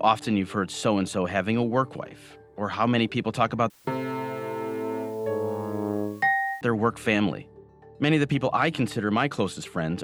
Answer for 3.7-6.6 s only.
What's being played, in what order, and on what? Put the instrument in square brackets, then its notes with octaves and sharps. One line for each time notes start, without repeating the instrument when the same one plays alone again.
[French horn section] A2 E4 A4 [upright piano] C3
[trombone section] G#2 [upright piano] C#5
[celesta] G5 A#6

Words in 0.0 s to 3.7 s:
often you've heard so and so having a work wife, or how many people talk about